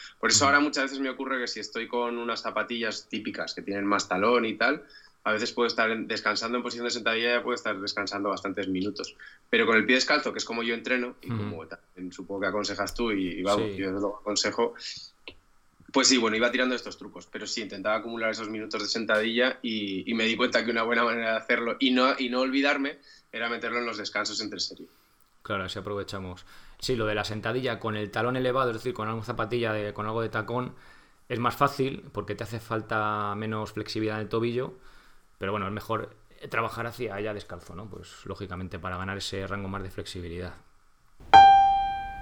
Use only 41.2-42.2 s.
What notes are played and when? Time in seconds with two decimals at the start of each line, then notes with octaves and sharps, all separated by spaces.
41.34 G5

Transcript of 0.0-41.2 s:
Por eso ahora muchas veces me ocurre que si estoy con unas zapatillas típicas que tienen más talón y tal, a veces puedo estar descansando en posición de sentadilla y puedo estar descansando bastantes minutos. Pero con el pie descalzo, que es como yo entreno, y como supongo que aconsejas tú, y, vamos, yo lo aconsejo, pues sí, bueno, iba tirando estos trucos, pero sí, intentaba acumular esos minutos de sentadilla y, me di cuenta que una buena manera de hacerlo y no, y no olvidarme era meterlo en los descansos entre serie. Claro, así aprovechamos. Sí, lo de la sentadilla con el talón elevado, es decir, con algo zapatilla, de, con algo de tacón, es más fácil porque te hace falta menos flexibilidad en el tobillo pero bueno, es mejor trabajar hacia allá descalzo, ¿no? Pues lógicamente para ganar ese rango más de flexibilidad.